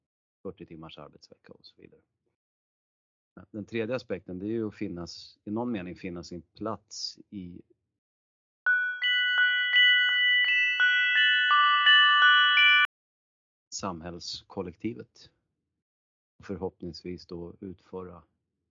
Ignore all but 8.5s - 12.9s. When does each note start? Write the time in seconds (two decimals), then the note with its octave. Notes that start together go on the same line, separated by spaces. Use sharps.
8.66 F#6
9.02 B6 F#7
9.38 F#6
9.73 B6 F#7
10.09 F#6
10.45 B6 E7
10.80 F#6
11.15 A6 F#7
11.51 D6
11.86 A6 F#7
12.22 F#6
12.57 D7 F#7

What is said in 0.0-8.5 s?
40 timmars arbetsvecka och så vidare. Den tredje aspekten det är ju att finnas, i någon mening finna sin plats i